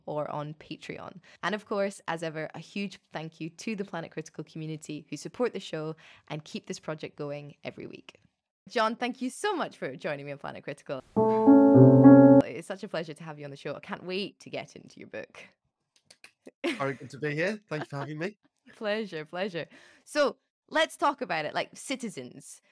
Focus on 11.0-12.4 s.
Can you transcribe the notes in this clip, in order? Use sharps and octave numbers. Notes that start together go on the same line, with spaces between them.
A3
C#4
C3
C#4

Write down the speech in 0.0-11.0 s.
or on Patreon. And of course, as ever, a huge thank you to the Planet Critical community who support the show and keep this project going every week. John, thank you so much for joining me on Planet Critical.